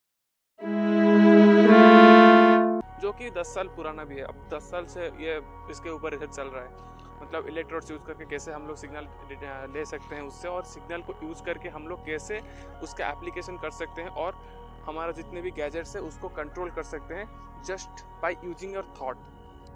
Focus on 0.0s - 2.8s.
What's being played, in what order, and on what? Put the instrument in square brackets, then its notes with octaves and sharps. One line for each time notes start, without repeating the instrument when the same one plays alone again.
[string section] G#3 E4
[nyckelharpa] A3 F4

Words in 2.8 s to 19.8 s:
जो कि 10 साल पुराना भी है। अब 10 साल से ये इसके ऊपर रिसर्च चल रहा है। मतलब इलेक्ट्रोड्स यूज़ करके कैसे हम लोग सिग्नल ले सकते हैं उससे और सिग्नल को यूज़ करके हम लोग कैसे उसका एप्लीकेशन कर सकते हैं और हमारा जितने भी गैजेट्स है उसको कंट्रोल कर सकते हैं just by using your thought